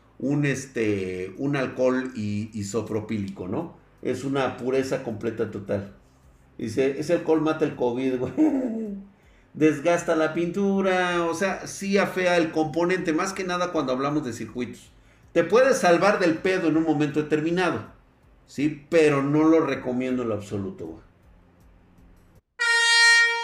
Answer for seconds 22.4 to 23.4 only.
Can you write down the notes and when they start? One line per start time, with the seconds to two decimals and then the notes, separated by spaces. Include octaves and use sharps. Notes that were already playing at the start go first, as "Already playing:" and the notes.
22.61 A#4